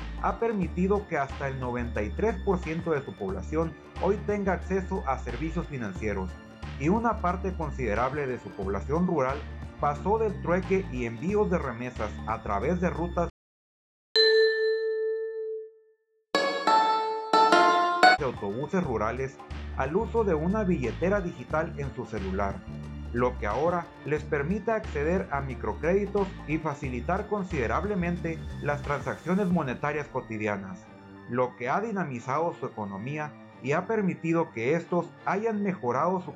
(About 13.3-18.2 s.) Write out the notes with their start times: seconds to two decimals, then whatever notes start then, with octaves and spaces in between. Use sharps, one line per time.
14.16 A4
16.35 C#5
16.67 A4
17.33 A4
17.52 F4
18.03 F#5